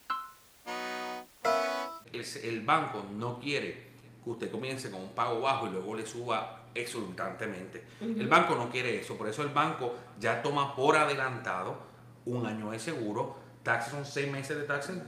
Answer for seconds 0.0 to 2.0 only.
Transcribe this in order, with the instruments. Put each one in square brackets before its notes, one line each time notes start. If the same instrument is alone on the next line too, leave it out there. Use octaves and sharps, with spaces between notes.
[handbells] C6 E6 F#6
[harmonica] F#3 B3 D#4
[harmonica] B3 C#4 B4 [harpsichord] E4 [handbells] A#4 E5 F5